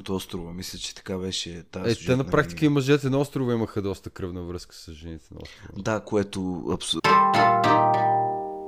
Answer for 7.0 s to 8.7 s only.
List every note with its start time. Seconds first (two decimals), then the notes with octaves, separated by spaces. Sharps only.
7.04 G3 A4 C5
7.34 A#2 F4 A4
7.64 A#2 D#4 G4
7.94 G3